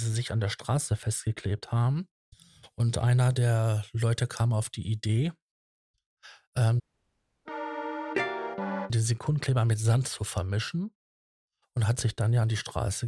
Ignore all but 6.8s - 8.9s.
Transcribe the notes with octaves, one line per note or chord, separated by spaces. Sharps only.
D4 D#4 A#4
E3 A#3 F#4 G4 A#4 D5 F5
G3 C#4 D4 B4